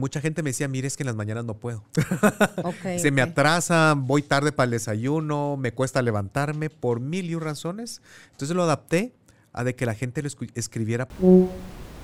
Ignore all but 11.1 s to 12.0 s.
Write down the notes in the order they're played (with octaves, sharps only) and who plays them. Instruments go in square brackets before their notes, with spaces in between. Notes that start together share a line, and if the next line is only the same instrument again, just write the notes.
[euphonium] F#3